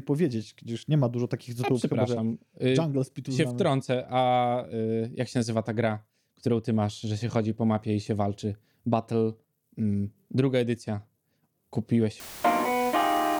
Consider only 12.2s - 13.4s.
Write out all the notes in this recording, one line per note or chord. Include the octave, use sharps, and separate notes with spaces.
F#2 B2 A#3 D4 D#4 F4
B3
D#4 F4 G4 G#4